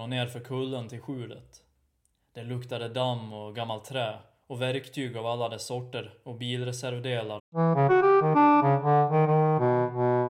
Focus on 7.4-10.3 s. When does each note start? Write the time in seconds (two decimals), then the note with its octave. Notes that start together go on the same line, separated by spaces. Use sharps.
7.55 E3
7.75 C#3
7.90 F#4
8.02 G4
8.21 D#3
8.35 D4
8.62 C#3
8.82 D3
9.10 D#3
9.27 D#3
9.59 B2
9.91 B2